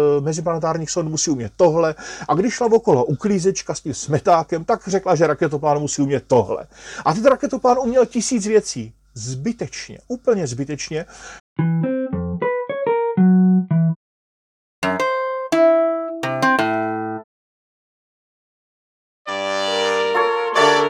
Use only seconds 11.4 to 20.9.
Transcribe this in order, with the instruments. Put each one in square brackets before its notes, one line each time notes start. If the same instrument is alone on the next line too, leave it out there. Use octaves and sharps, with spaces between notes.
[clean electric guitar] E3
C4
F2
B4
C#5
A#4
F#3
E3
[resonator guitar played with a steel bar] F#2
C5
E4
C3
C4
A2
[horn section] G2 D5
[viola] A#4
[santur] F4 A4 C#5
[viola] D3 A#4 [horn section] F#4 G4 D5 [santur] C#5 E5 A5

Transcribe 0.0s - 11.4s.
meziplanetárních sond musí umět tohle. A když šla okolo uklízečka s tím smetákem, tak řekla, že raketoplán musí umět tohle. A ten raketoplán uměl tisíc věcí. Zbytečně, úplně zbytečně.